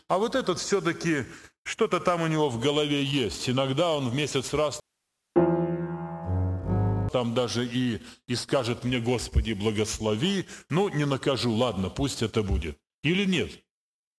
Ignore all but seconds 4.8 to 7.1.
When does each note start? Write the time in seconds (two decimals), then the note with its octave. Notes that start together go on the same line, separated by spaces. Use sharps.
5.36 E2 F3
6.25 F#2
6.65 G#1 F#3